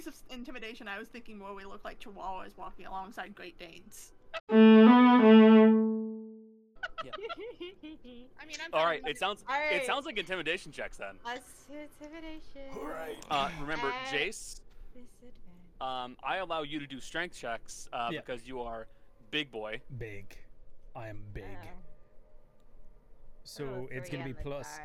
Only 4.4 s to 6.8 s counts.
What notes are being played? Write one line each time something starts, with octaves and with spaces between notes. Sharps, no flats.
A3
B3
A3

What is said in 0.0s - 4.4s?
case of intimidation, I was thinking more we look like Chihuahuas walking alongside Great Danes.